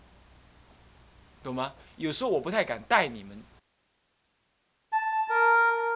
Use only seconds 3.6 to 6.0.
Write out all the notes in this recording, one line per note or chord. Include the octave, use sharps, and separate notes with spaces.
A5
A#4